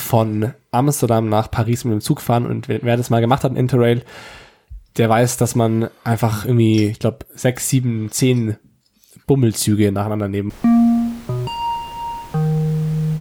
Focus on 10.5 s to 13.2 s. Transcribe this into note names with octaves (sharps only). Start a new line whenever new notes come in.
A#3
B2
A#5
D#3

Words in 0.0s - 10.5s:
von Amsterdam nach Paris mit dem Zug fahren und wer, wer das mal gemacht hat, ein Interrail, der weiß, dass man einfach irgendwie, ich glaube, sechs, sieben, zehn Bummelzüge nacheinander nehmen